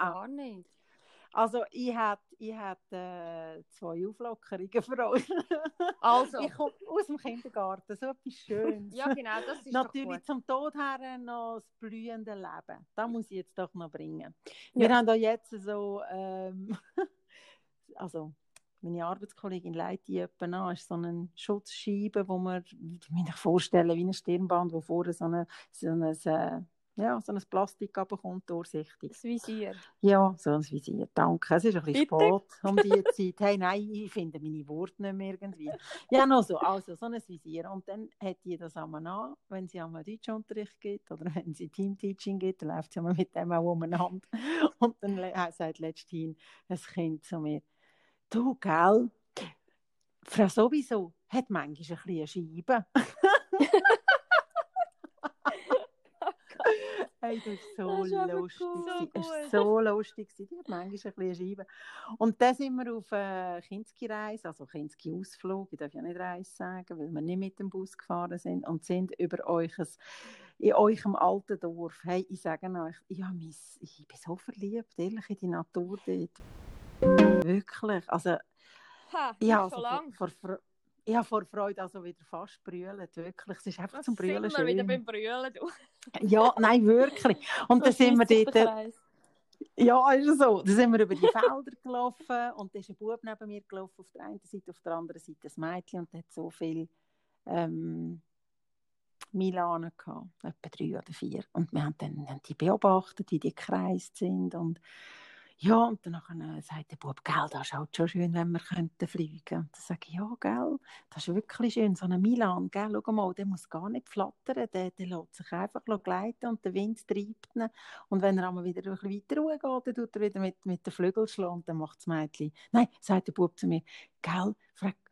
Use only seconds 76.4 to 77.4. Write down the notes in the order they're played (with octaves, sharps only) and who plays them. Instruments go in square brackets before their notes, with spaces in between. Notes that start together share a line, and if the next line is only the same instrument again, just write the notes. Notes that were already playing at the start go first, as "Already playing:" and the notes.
[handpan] F#3 C#4 C5
[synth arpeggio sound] G#3 D#4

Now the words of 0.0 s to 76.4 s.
gar nicht. Also ich hätte ich äh, zwei Auflockerungen für euch. Also. Ich komme aus dem Kindergarten, so etwas Schönes. Ja, genau, das ist Natürlich zum Tod her noch das blühende Leben. Das muss ich jetzt doch noch bringen. Ja. Wir haben da jetzt so, ähm, also meine Arbeitskollegin leitet die etwa an, ist so eine Schutzscheibe, wo man, ich mir vorstellen, wie ein Stirnband, wo vorne so, eine, so, ein, äh, ja, so ein Plastik runterkommt, durchsichtig. Das Visier. Ja, so ein Visier. Danke. Es ist ein bisschen Bitte? spät um diese Zeit. Hey, nein, ich finde meine Worte nicht mehr irgendwie. Ja, noch so. Also, so ein Visier. Und dann hat die das einmal an, wenn sie einmal Deutschunterricht gibt oder wenn sie Teamteaching gibt, dann läuft sie einmal mit dem auch umeinander. Und dann äh, sagt letzthin ein Kind zu mir, du, gell, Frau sowieso hat manchmal ein bisschen eine Scheibe. Hey, das ist so Das lustig. cool. So war so lustig. Die hat manchmal ein bisschen eine Scheibe. Und dann sind wir auf eine Kinski-Reise, also Kinski-Ausflug. Ich darf ja nicht Reise sagen, weil wir nicht mit dem Bus gefahren sind und sind über euch in eurem alten Dorf. Hey, ich sage euch, ich, mich, ich bin so verliebt, ehrlich, in die Natur dort.